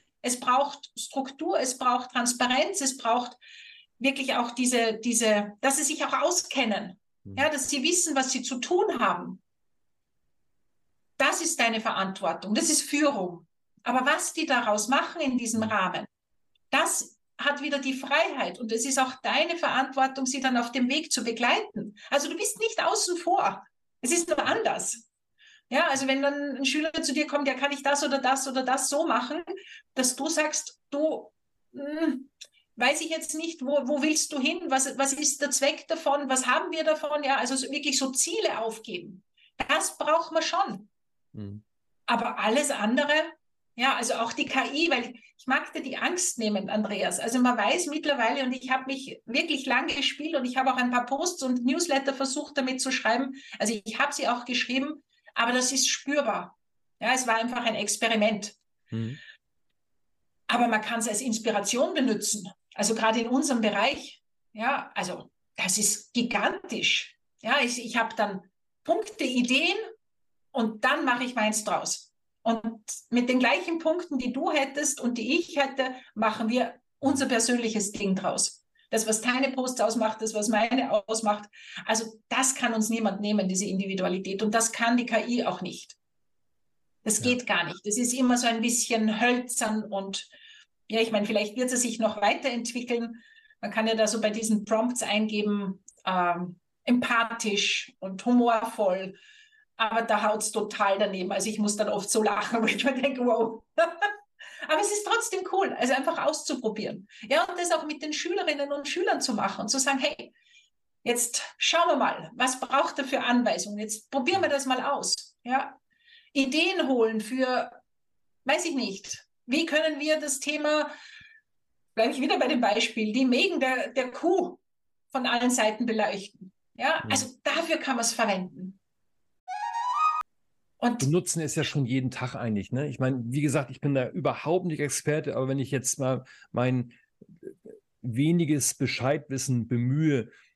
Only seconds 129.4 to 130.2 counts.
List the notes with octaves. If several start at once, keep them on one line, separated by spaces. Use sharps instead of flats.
F#5
G#5
A#5
A#5
B5
D6
D#6